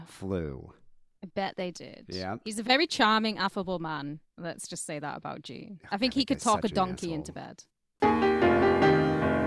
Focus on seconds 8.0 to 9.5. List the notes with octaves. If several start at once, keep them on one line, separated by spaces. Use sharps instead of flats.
D#2 G#4
G4
F1 F4
G4
D#3 G4
F1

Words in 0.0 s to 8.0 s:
flew. I bet they did. Yeah. He's a very charming, affable man. Let's just say that about Gene. I think he could talk a donkey into bed.